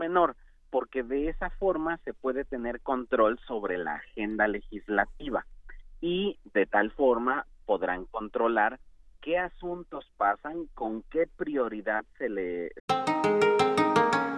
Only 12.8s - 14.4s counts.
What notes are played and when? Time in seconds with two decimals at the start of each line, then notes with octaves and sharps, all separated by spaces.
12.89 C4
13.07 D#4
13.24 G#3
13.41 A#4
13.59 C4
13.77 D#4
13.96 A#3
14.13 C#4